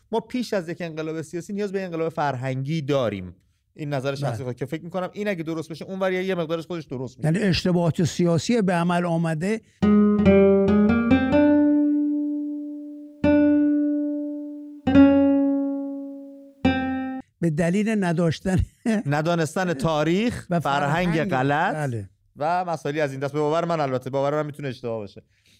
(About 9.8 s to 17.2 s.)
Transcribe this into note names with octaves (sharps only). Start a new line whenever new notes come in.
G#3
G#3
G3
G#3
A#3
C4
D4
D4
C4
C#4
C4